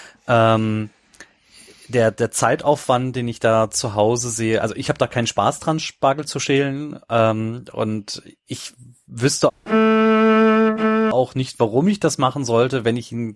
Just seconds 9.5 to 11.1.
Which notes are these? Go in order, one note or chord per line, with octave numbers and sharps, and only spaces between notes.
A3
A3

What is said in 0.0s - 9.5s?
ähm, der, der Zeitaufwand, den ich da zu Hause sehe, also ich habe da keinen Spaß dran, Spargel zu schälen. Ähm, und ich wüsste